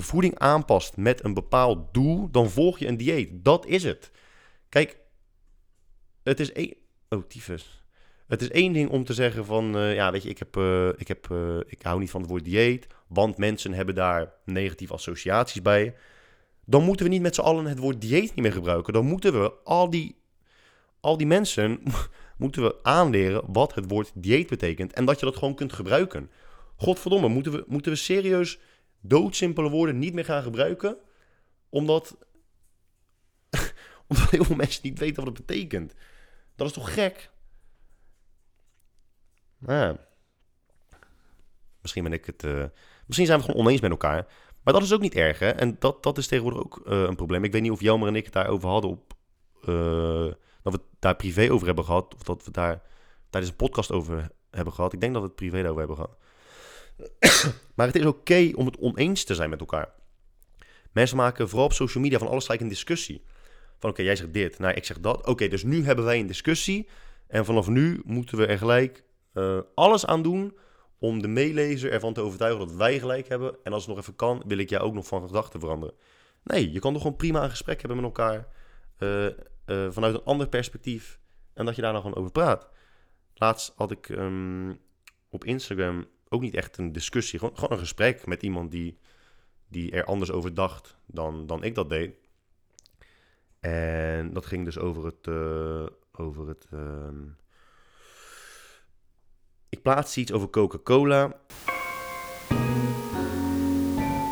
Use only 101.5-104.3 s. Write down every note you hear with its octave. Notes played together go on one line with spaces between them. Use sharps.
C5 F5 C#6
B2 A#3 B3 G#4
F2 C#4 F#4 A#4
G1 F#2 C#3 A5 B6 D7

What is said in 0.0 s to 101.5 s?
voeding aanpast met een bepaald doel, dan volg je een dieet. Dat is het. Kijk, het is één... Oh. Het is één ding om te zeggen van, uh, ja, weet je, ik, heb, uh, ik, heb, uh, ik hou niet van het woord dieet, want mensen hebben daar negatieve associaties bij. Dan moeten we niet met z'n allen het woord dieet niet meer gebruiken. Dan moeten we al die, al die mensen moeten we aanleren wat het woord dieet betekent en dat je dat gewoon kunt gebruiken. Godverdomme, moeten we, moeten we serieus doodsimpele woorden niet meer gaan gebruiken? Omdat, omdat heel veel mensen niet weten wat het betekent. Dat is toch gek? Nou, misschien ben ik het. Uh, misschien zijn we gewoon oneens met elkaar. Maar dat is ook niet erg, hè? En dat, dat is tegenwoordig ook uh, een probleem. Ik weet niet of Jelmer en ik het daarover hadden op. Uh, dat we het daar privé over hebben gehad. Of dat we daar tijdens een podcast over hebben gehad. Ik denk dat we het privé daarover hebben gehad. maar het is oké om het oneens te zijn met elkaar. Mensen maken vooral op social media van alles gelijk een discussie. Van oké, jij zegt dit, nou ik zeg dat. Oké, dus nu hebben wij een discussie. En vanaf nu moeten we er gelijk uh, alles aan doen om de meelezer ervan te overtuigen dat wij gelijk hebben. En als het nog even kan, wil ik jou ook nog van gedachten veranderen. Nee, je kan toch gewoon prima een gesprek hebben met elkaar. Uh, uh, vanuit een ander perspectief. En dat je daar dan gewoon over praat. Laatst had ik um, op Instagram ook niet echt een discussie. Gewoon, gewoon een gesprek met iemand die, die er anders over dacht dan, dan ik dat deed. En dat ging dus over het. Uh, over het uh, ik plaatste iets over Coca-Cola